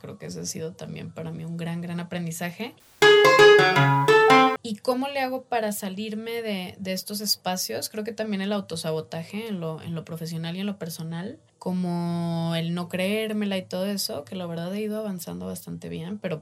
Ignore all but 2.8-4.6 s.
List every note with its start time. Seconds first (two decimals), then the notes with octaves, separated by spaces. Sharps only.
3.02 G#4
3.24 C5
3.39 G#4
3.59 F#3
3.76 C#3
4.08 A4
4.30 C4